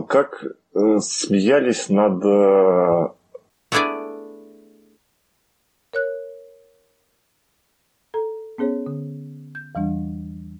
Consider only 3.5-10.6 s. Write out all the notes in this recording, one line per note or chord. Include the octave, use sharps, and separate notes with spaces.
A3 B3 D4 E4 G#4 D5
A#4 C#5 F#6
A4 A#5
B3 C#4 G#4 C5 C#5
D3
G6
E2 E3 G3 D4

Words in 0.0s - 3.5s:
как э, смеялись над э,